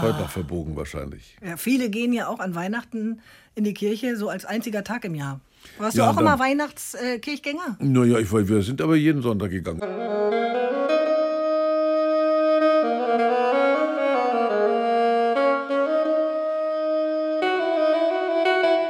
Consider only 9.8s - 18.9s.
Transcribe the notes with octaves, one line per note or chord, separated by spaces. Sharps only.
G#3
F#3
A#3
G#3
A#3
B3
C#4
D#4
D#4
D#4
A#3
B3
A#3
A#3
B3
C#4
D#4
C#4
B3
A#3
G#3
A#3
C#4
C#4
D#4
D#4
F#4
E4
D#4
E4
F#4
E4
F#4
E4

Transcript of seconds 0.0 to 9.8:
heute noch verbogen wahrscheinlich. Ja, viele gehen ja auch an Weihnachten in die Kirche, so als einziger Tag im Jahr. Warst Ja, du auch dann- immer Weihnachtskirchgänger? Naja, ich wir sind aber jeden Sonntag gegangen.